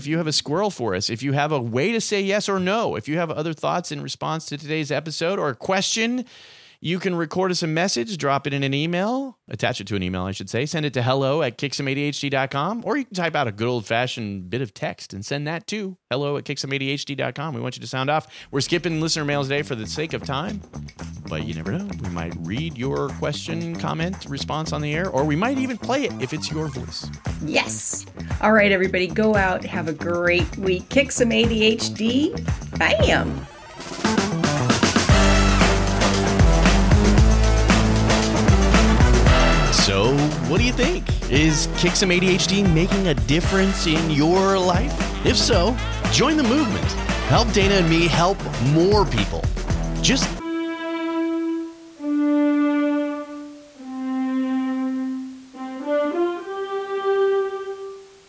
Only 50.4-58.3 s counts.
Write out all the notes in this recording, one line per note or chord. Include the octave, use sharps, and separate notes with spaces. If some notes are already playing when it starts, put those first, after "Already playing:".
Already playing: E4
D4
C4
C4
D4
F4
G4